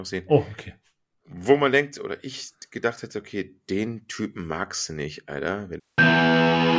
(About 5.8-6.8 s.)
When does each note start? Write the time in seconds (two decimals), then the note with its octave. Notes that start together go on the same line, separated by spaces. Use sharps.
5.99 E2 E3 G6